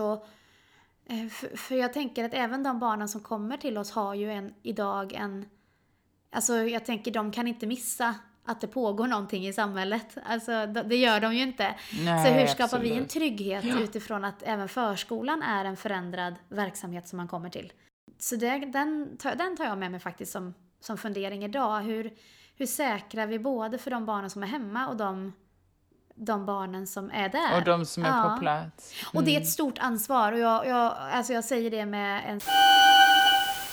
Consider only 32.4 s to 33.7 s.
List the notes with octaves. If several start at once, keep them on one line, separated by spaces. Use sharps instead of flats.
G5 F#6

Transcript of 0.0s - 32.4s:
Och, eh, för, för jag tänker att även de barnen som kommer till oss har ju en, idag en... Alltså jag tänker de kan inte missa att det pågår någonting i samhället. Alltså det gör de ju inte. Nej, så hur skapar vi en absolut. trygghet utifrån att även förskolan är en förändrad verksamhet som man kommer till? Så det, den, den tar jag med mig faktiskt som, som fundering idag. Hur, hur säkrar vi både för de barnen som är hemma och de, de barnen som är där? och de som är Ja. på plats. Och det är ett stort ansvar och jag, jag, alltså jag säger det med en